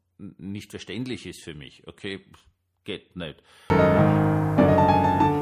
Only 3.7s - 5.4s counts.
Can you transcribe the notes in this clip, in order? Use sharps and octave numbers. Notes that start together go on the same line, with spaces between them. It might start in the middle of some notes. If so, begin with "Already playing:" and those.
Already playing: G#1 F#2 D#3 A4 A#4
D#5
G#1 G#2 D#3
F#1 F#2 D3 D5
D#5
A5
G#5
A5
D3 A5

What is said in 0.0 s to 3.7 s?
nicht verständlich ist für mich. Okay, geht nicht.